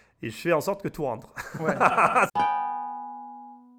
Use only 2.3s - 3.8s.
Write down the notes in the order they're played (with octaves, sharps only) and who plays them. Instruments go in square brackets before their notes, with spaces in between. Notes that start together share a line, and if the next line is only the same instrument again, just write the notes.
[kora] B3 G5 [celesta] G#5